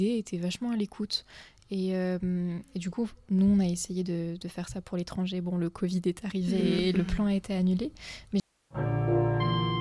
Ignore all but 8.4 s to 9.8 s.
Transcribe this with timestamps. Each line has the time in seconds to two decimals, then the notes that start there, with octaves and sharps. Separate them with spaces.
8.72 A#1 D3
9.08 F4 A#4 D5
9.40 E3 A#3 C6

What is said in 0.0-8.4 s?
et étaient vachement à l'écoute. Euh, et, du coup, nous, on a essayé de, faire ça pour l'étranger. Bon, le Covid est arrivé et le plan a été annulé. Mais